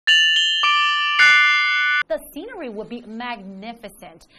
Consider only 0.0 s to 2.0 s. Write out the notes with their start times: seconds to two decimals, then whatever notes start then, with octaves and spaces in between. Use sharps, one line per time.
0.07 A6 F7 F#7
0.36 G7
0.63 D6 D7
1.19 F#6 A6 C7 C#7 F7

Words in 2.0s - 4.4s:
the scenery would be magnificent.